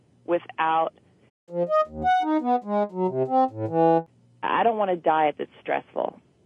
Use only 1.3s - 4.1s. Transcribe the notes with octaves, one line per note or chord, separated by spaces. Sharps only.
F3
D#5
D#2
F#5
D#4
B3
G#3
F#3
C3
C4
A2
E3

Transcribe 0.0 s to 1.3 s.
without,